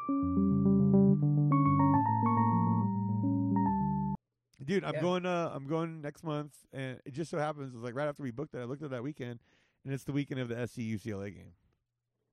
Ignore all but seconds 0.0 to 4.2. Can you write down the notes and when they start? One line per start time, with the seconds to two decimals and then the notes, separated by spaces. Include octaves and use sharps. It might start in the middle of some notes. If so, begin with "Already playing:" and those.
Already playing: D6
0.09 C#4
0.23 F2
0.37 G3
0.51 C#3
0.65 G3
0.80 C#3
0.94 G3
1.08 D3
1.22 D3
1.37 D3
1.51 C#4 C#6
1.66 G2 C#6
1.79 C#4 A#5
1.94 A2 A5
2.06 A2 A#5
2.23 A#3 C#6
2.37 A2 A#5
2.52 F3
2.67 A2
2.81 G3
2.95 A2
3.09 A2
3.24 C#4
3.38 A2
3.51 G3 A#5
3.66 D2 A5
3.80 D3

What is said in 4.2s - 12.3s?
dude, I'm Yeah. going. Uh, I'm going next month, and it just so happens it's like right after we booked it. I looked at that weekend, and it's the weekend of the SC UCLA game.